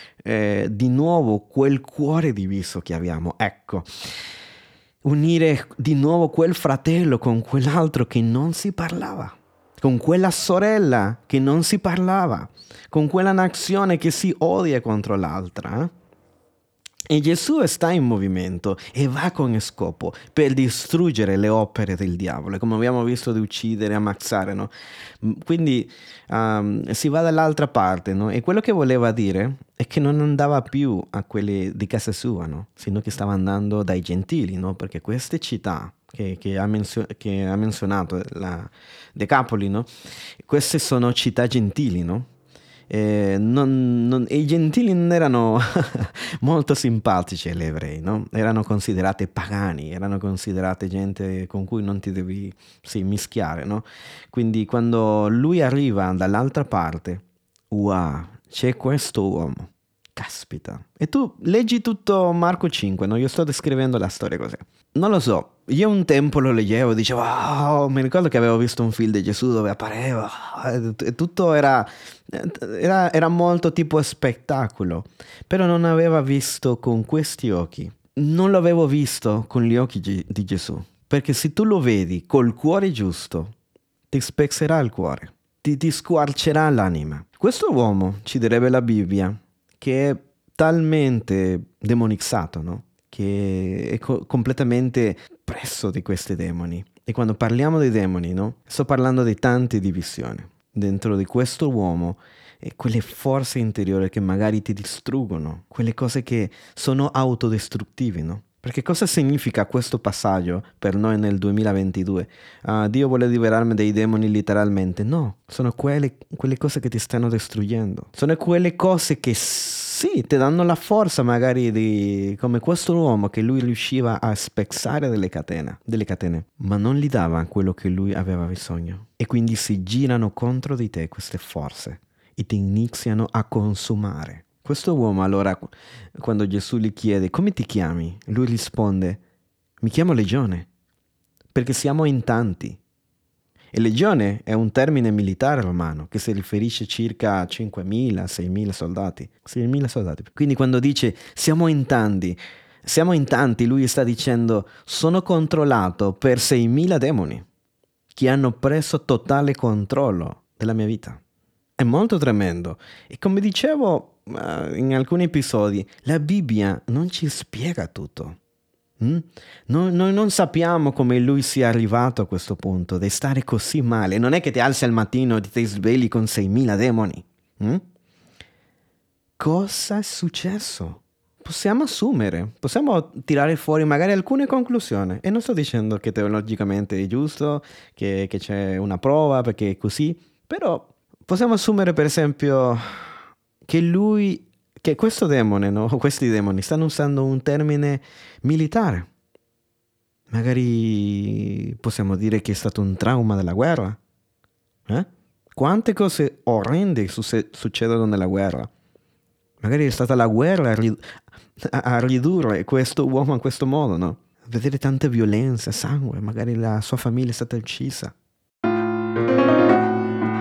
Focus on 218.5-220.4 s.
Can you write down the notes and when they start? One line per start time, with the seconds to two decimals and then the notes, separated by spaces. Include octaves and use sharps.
218.64 A2 F4
219.16 A#2
219.28 C4
219.38 C#4
219.48 D#4
219.58 F4
219.69 A2 F#4
220.22 A2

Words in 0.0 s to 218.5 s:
eh, di nuovo quel cuore diviso che abbiamo. Ecco unire di nuovo quel fratello con quell'altro che non si parlava con quella sorella che non si parlava, con quella nazione che si odia contro l'altra. E Gesù sta in movimento e va con scopo per distruggere le opere del diavolo, come abbiamo visto di uccidere, ammazzare. No? Quindi um, si va dall'altra parte no? e quello che voleva dire è che non andava più a quelli di casa sua, no? sino che stava andando dai gentili, perché queste città che, che, ha, menzio- che ha, menzionato, la Decapoli, no? queste sono città gentili, no? Eh, non, non, I gentili non erano molto simpatici agli ebrei, no? erano considerate pagani, erano considerate gente con cui non ti devi sì, mischiare. No? Quindi quando lui arriva dall'altra parte, wow, c'è questo uomo Caspita. E tu leggi tutto Marco 5, no? Io sto descrivendo la storia così. Non lo so, io un tempo lo leggevo e dicevo, oh, mi ricordo che avevo visto un film di Gesù dove appariva e tutto era, era, era molto tipo spettacolo, però non aveva visto con questi occhi. Non l'avevo visto con gli occhi di Gesù, perché se tu lo vedi col cuore giusto, ti spezzerà il cuore, ti, ti squarcerà l'anima. Questo uomo, ci direbbe la Bibbia, che è talmente demonizzato, no? Che è co- completamente presso di questi demoni. E quando parliamo di demoni, no? sto parlando di tante divisioni dentro di questo uomo e quelle forze interiori che magari ti distruggono, quelle cose che sono autodistruttive, no? Perché cosa significa questo passaggio per noi nel 2022? Uh, ah, Dio vuole liberarmi dai demoni letteralmente? No, sono quelle, quelle cose che ti stanno distruggendo. Sono quelle cose che sì, ti danno la forza magari di... come questo uomo che lui riusciva a spezzare delle catene, delle catene, ma non gli dava quello che lui aveva bisogno. E quindi si girano contro di te queste forze e ti iniziano a consumare. Questo uomo allora, quando Gesù gli chiede come ti chiami, lui risponde, mi chiamo legione, perché siamo in tanti. E legione è un termine militare romano che si riferisce circa a 5.000, 6.000 soldati. 6.000 soldati. Quindi quando dice siamo in tanti, siamo in tanti, lui sta dicendo sono controllato per 6.000 demoni che hanno preso totale controllo della mia vita. È molto tremendo. E come dicevo uh, in alcuni episodi, la Bibbia non ci spiega tutto. Mm? Noi, noi, non sappiamo come lui sia arrivato a questo punto, di stare così male. Non è che ti alzi al mattino e ti svegli con 6.000 demoni. Mm? Cosa è successo? Possiamo assumere, possiamo tirare fuori magari alcune conclusioni. E non sto dicendo che teologicamente è giusto, che, che c'è una prova, perché è così, però possiamo assumere per esempio che lui, che questo demone, no? questi demoni stanno usando un termine militare. Magari possiamo dire che è stato un trauma della guerra. Eh? Quante cose orrende succedono nella guerra. Magari è stata la guerra a ridurre questo uomo in questo modo, no? Vedere tante violenze, sangue, magari la sua famiglia è stata uccisa